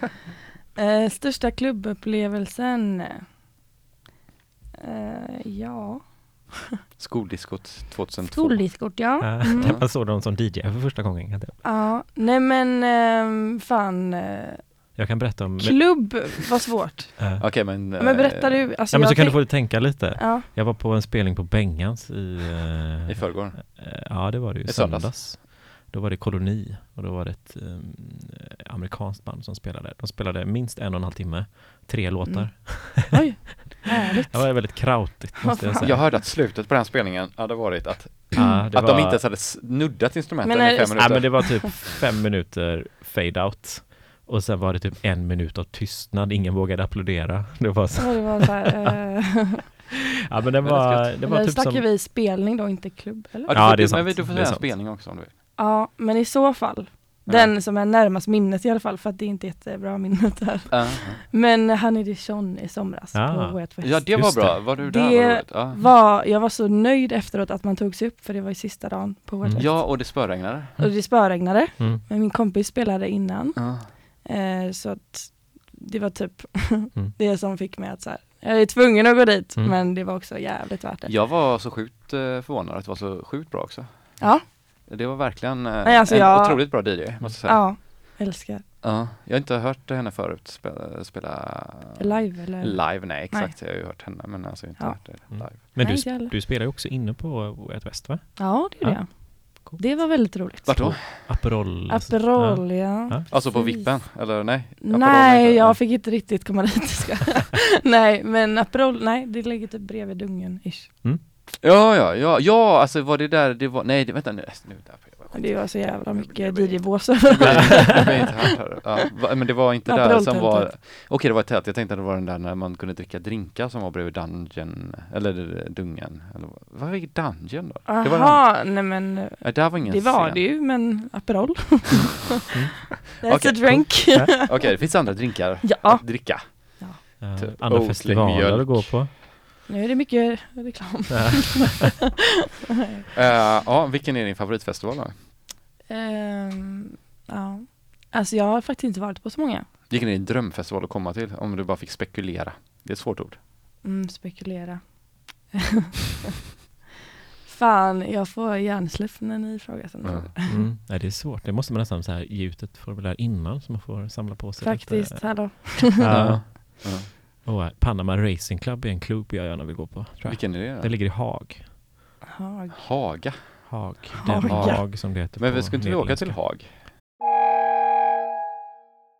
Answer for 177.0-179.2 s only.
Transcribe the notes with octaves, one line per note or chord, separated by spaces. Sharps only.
A#3 E5 G5 G#5